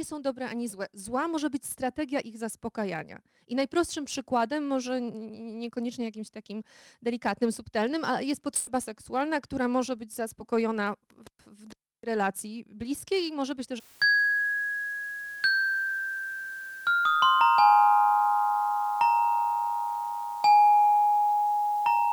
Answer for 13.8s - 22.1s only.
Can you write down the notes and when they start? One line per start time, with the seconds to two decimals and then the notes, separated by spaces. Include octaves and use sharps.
14.02 G#6
15.44 G6
16.87 F6
17.05 D#6
17.22 C6
17.41 A#5
17.58 G#5
19.01 A#5
20.44 G#5
21.86 A#5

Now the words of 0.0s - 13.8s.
są dobre ani złe. Zła może być strategia ich zaspokajania. I najprostszym przykładem, może niekoniecznie jakimś takim delikatnym, subtelnym, ale jest potrzeba seksualna, która może być zaspokojona w relacji bliskiej i może być też